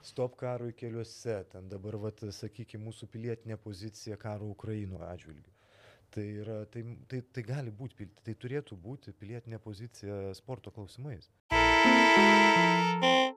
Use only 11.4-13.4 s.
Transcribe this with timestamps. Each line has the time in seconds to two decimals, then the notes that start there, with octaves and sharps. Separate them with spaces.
11.52 A#1 E4 A4 A#4
11.85 A#3 C4
12.16 G#3 F#4
12.56 F3
13.02 C4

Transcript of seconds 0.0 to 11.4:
Stop karui keliuose, ten dabar, vat, sakykime, mūsų pilietinė pozicija karo Ukraino atžvilgiu. Tai, yra, tai, tai, tai gali būti, tai turėtų būti pilietinė pozicija sporto klausimais.